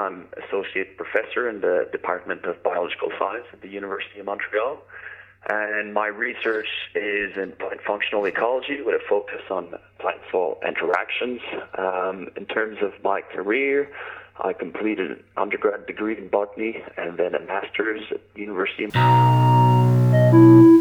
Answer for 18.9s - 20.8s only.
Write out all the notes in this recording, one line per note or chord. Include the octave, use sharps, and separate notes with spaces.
B1 A#5
D#5
E4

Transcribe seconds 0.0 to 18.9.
I'm associate professor in the Department of Biological Science at the University of Montreal. And my research is in plant functional ecology with a focus on plant soil interactions. Um, in terms of my career, I completed an undergrad degree in botany and then a master's at the University of